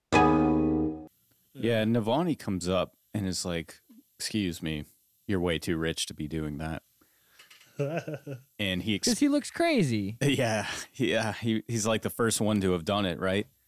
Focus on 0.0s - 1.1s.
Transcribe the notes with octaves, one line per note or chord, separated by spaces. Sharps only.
D#2 B3 G#4